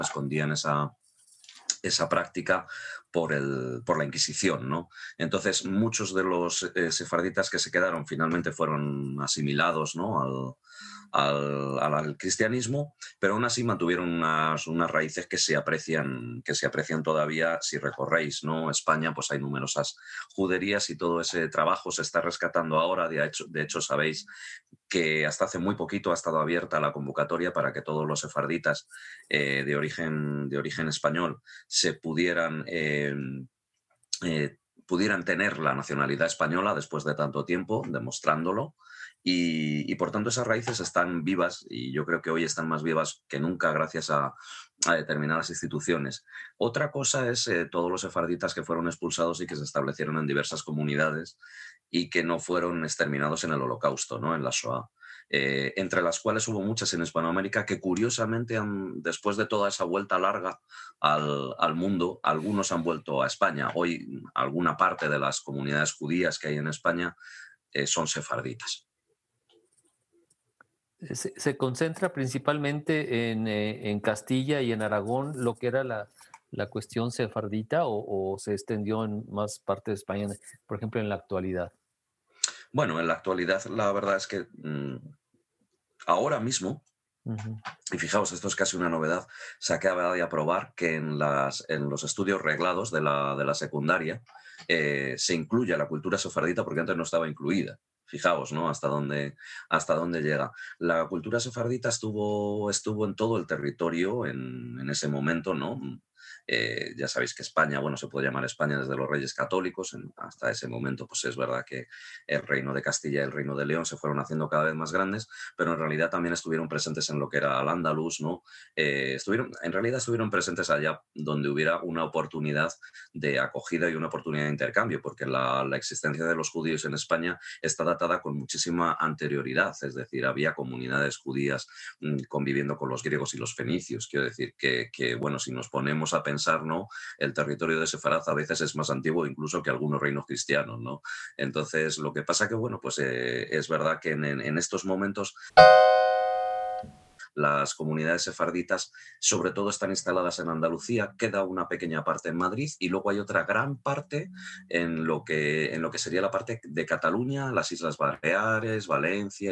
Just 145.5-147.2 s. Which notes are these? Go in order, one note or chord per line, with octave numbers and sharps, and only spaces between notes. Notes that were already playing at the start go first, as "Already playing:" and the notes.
C5 D#5 F#5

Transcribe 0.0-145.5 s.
Escondían esa, esa práctica por, el, por la Inquisición. ¿no? Entonces, muchos de los eh, sefarditas que se quedaron finalmente fueron asimilados ¿no? al, al, cristianismo, pero aún así mantuvieron unas, unas, raíces que se, aprecian, que se aprecian todavía si recorréis ¿no? España, pues hay numerosas juderías y todo ese trabajo se está rescatando ahora. De hecho, de hecho sabéis que hasta hace muy poquito ha estado abierta la convocatoria para que todos los sefarditas eh, de, origen, de origen español se pudieran... Eh, eh, pudieran tener la nacionalidad española después de tanto tiempo, demostrándolo. Y, por tanto esas raíces están vivas y yo creo que hoy están más vivas que nunca gracias a, determinadas instituciones. Otra cosa es eh, todos los sefarditas que fueron expulsados y que se establecieron en diversas comunidades y que no fueron exterminados en el holocausto, ¿no? en la Shoah. Eh, entre las cuales hubo muchas en Hispanoamérica que curiosamente después de toda esa vuelta larga al, mundo, algunos han vuelto a España. Hoy alguna parte de las comunidades judías que hay en España eh, son sefarditas. Se, concentra principalmente eh, en, Castilla y en Aragón lo que era la, cuestión sefardita o, se extendió en más partes de España, por ejemplo, en la actualidad? Bueno, en la actualidad la verdad es que mm, ahora mismo, y fijaos, esto es casi una novedad, se acaba de aprobar que en, las, en los estudios reglados de la, de la secundaria eh, se incluya la cultura sefardita porque antes no estaba incluida. Fijaos, ¿no? Hasta dónde, hasta dónde llega. La cultura sefardita estuvo, estuvo en todo el territorio en, en ese momento, ¿no? Eh, ya sabéis que España, bueno, se puede llamar España desde los reyes católicos, hasta ese momento pues es verdad que el reino de Castilla y el reino de León se fueron haciendo cada vez más grandes, pero en realidad también estuvieron presentes en lo que era al Andaluz, ¿no? Eh, estuvieron, en realidad estuvieron presentes allá donde hubiera una oportunidad de acogida y una oportunidad de intercambio, porque la, existencia de los judíos en España está datada con muchísima anterioridad, es decir, había comunidades judías mm, conviviendo con los griegos y los fenicios, quiero decir que, que bueno, si nos ponemos a pensar ¿no? El territorio de Sefaraz a veces es más antiguo incluso que algunos reinos cristianos, ¿no? Entonces, lo que pasa que, bueno, pues eh, es verdad que en, estos momentos